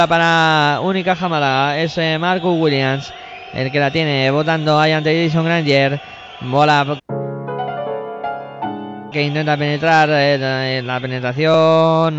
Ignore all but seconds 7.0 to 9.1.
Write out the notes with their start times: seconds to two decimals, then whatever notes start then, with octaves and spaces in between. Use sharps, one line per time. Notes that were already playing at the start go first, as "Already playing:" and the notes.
7.09 C#3 F3 G#3 C#4 A4
7.47 G#4 B4
7.58 F#5
7.68 F5
7.77 D5
7.86 A4 C#5
8.24 F5 G#5
8.62 A2 G#3 D4 F#5 A5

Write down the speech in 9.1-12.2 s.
que intenta penetrar. Eh, la penetración